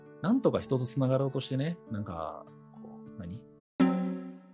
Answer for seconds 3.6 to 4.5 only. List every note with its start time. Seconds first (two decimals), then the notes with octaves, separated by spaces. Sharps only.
3.80 F#3 C4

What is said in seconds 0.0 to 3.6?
なんとか人と繋がろうとしてね、なんか、こう、何？